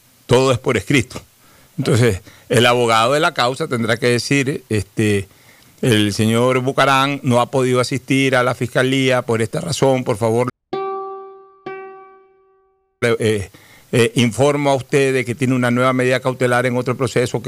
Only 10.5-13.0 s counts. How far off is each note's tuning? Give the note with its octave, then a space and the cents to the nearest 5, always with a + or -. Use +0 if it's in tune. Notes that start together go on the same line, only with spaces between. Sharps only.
G4 -20
G4 -35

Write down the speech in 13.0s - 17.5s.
le... Eh, eh, informo a usted de que tiene una nueva medida cautelar en otro proceso que